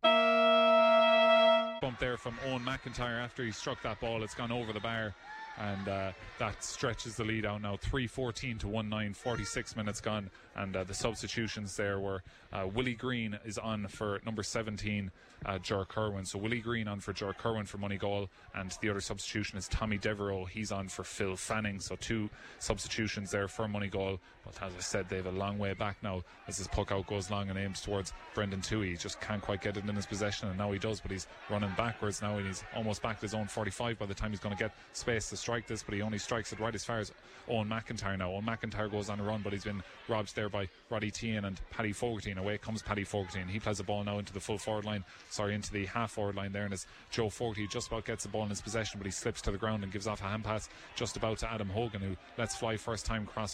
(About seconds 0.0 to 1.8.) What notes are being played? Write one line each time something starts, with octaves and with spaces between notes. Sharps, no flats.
A#3 E5